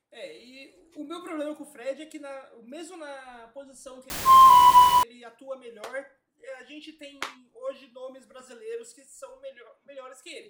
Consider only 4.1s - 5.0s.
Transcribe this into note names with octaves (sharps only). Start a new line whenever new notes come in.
C6
B5
B5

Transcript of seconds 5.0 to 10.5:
ele atua melhor, a gente tem hoje nomes brasileiros que são melhor, melhores que ele.